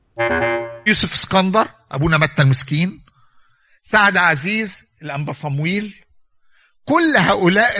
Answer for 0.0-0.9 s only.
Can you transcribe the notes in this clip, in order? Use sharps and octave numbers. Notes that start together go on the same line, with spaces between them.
A#2
E2
A#2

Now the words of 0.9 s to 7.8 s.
يوسف اسكندر أبونا متى المسكين. سعد عزيز الانبا صمويل. كل هؤلاء